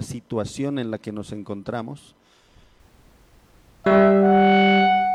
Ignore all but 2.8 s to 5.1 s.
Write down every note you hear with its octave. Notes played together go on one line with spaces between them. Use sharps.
G3 E5
F#5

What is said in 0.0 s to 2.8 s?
situación en la que nos encontramos